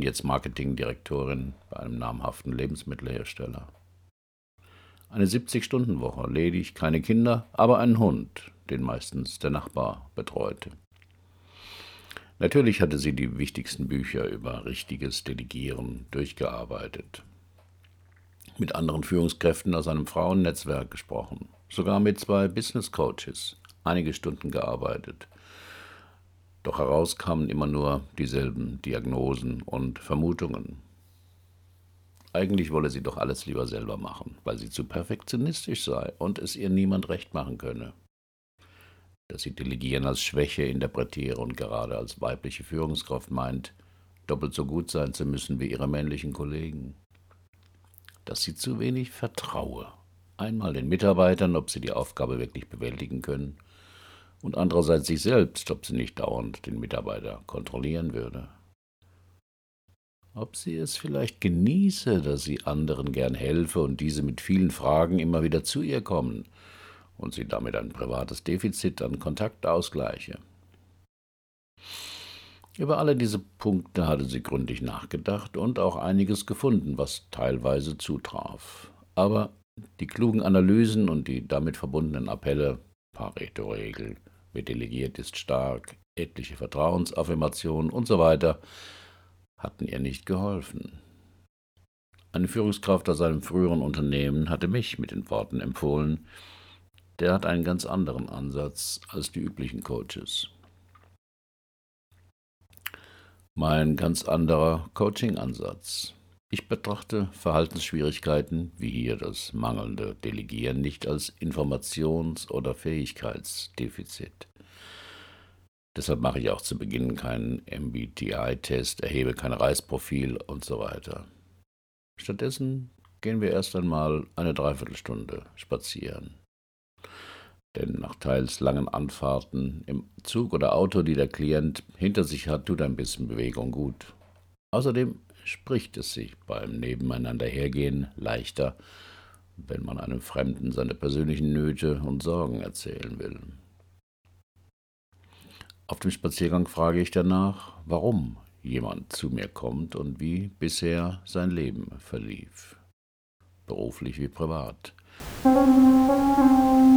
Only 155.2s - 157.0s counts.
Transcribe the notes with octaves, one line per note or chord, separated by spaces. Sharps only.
C4
C#4
C4
C4
C#4
C#4
C4